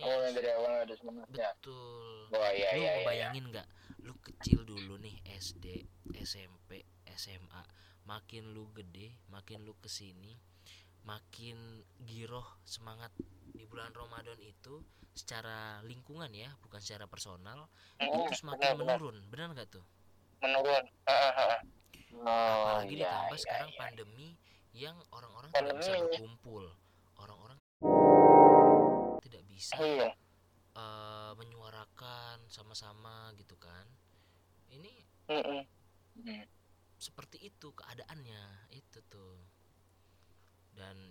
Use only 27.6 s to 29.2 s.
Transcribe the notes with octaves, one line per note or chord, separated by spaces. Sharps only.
A#1 G2 D3 C4 D#4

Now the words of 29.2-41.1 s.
tidak bisa iya eh, menyuarakan sama-sama gitu kan ini Mm-mm. Hmm. seperti itu keadaannya itu tuh dan